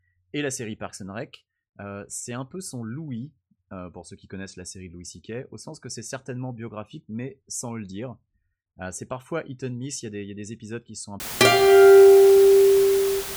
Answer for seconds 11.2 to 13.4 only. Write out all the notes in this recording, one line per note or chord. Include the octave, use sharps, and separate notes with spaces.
G4 F5